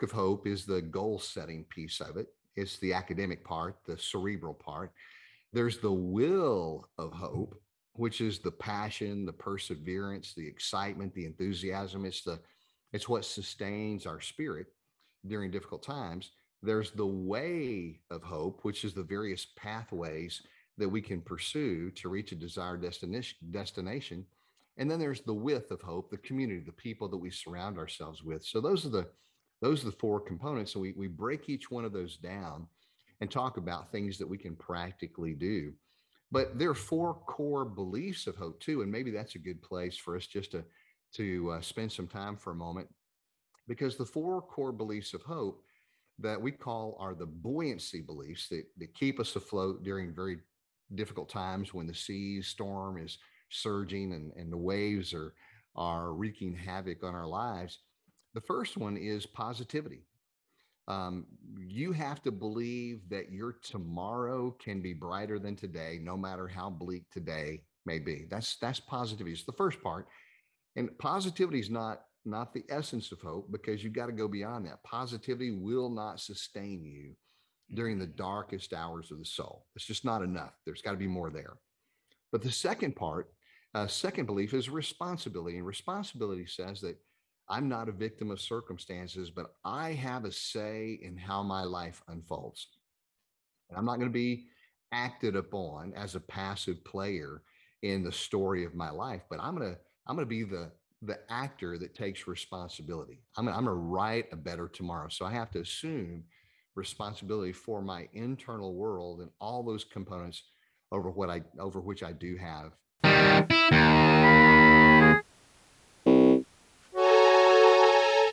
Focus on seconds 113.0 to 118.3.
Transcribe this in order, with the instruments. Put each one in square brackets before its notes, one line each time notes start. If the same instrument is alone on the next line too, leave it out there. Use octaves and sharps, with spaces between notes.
[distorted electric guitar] D#3 G3
E4
D#2
[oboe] B5
G#4
[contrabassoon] C2
[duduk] F#4 [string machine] A4 G#5 A#5 [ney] C#5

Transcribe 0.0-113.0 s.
of hope is the goal setting piece of it. It's the academic part, the cerebral part. There's the will of hope, which is the passion, the perseverance, the excitement, the enthusiasm. It's the it's what sustains our spirit during difficult times. There's the way of hope, which is the various pathways that we can pursue to reach a desired destination. destination. And then there's the width of hope, the community, the people that we surround ourselves with. So those are the those are the four components. And we, we break each one of those down and talk about things that we can practically do. But there are four core beliefs of hope too, and maybe that's a good place for us just to to uh, spend some time for a moment, because the four core beliefs of hope that we call are the buoyancy beliefs that, that keep us afloat during very difficult times when the sea storm is surging and, and the waves are are wreaking havoc on our lives. The first one is positivity um, you have to believe that your tomorrow can be brighter than today, no matter how bleak today may be. That's that's positivity. It's the first part, and positivity is not not the essence of hope because you've got to go beyond that. Positivity will not sustain you during the darkest hours of the soul. It's just not enough. There's got to be more there. But the second part, uh, second belief is responsibility, and responsibility says that I'm not a victim of circumstances, but I have a say in how my life unfolds. And I'm not going to be acted upon as a passive player in the story of my life, but I'm going to I'm going to be the the actor that takes responsibility. I'm gonna, I'm going to write a better tomorrow. So I have to assume responsibility for my internal world and all those components over what I over which I do have